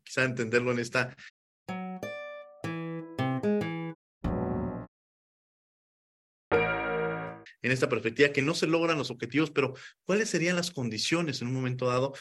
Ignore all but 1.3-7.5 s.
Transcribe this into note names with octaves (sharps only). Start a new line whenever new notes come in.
F#3
D5
E3
C3
G#3
E3
A#1 D#2 G#2 B2 F#3
A1 A#4 D7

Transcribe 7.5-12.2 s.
en esta perspectiva, que no se logran los objetivos, pero ¿cuáles serían las condiciones en un momento dado?